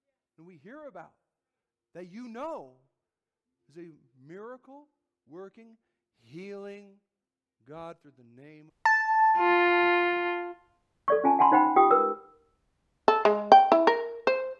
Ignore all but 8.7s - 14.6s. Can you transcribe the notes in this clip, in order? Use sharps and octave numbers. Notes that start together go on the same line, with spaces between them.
A5
F4
A4 D5 C#6
C#4 F4 G#5 A5
F#5 G#5 A5 B5 C6
D#4 C5 F#5 G5 B5
F4 G4 G5 D#6
A#4 B4 E6
A4
G#3
G5
E4
A#4
C5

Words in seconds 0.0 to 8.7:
and we hear about that you know is a miracle working, healing God through the name